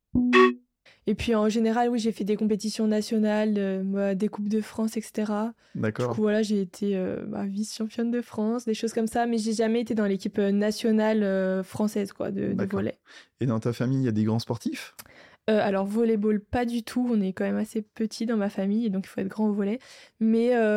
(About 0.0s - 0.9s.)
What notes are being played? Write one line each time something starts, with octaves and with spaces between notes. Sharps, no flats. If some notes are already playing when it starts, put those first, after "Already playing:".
B3
F#4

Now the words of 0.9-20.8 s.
Et puis en général, oui, j'ai fait des compétitions nationales, euh, des coupes de France, etc. D'accord. Du coup, voilà, j'ai été euh, bah, vice-championne de France, des choses comme ça, mais j'ai jamais été dans l'équipe nationale française, quoi, de, de volet. Et dans ta famille, il y a des grands sportifs? Alors volleyball pas du tout, on est quand même assez petit dans ma famille, donc il faut être grand au volet. Mais